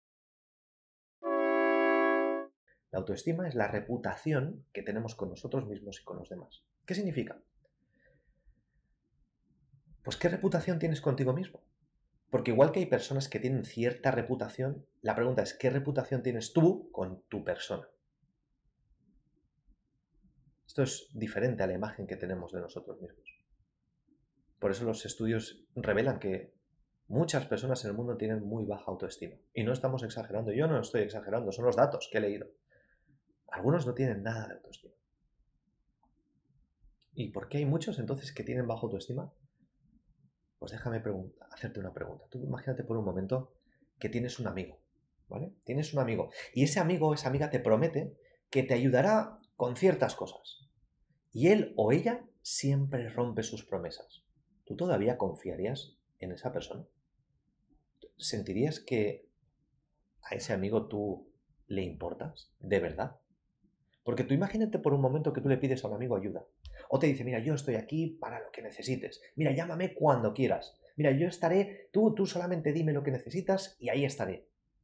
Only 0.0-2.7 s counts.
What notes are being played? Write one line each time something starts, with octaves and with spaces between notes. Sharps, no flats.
C#4 E4 G4 C#5